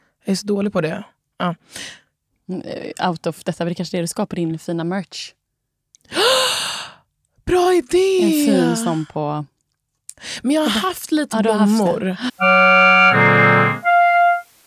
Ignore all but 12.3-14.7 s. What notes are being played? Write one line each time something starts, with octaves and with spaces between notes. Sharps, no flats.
F#3 C#5 F#5 D6 F6
A#2 D3 F#3 G#3 A#3 C4
F5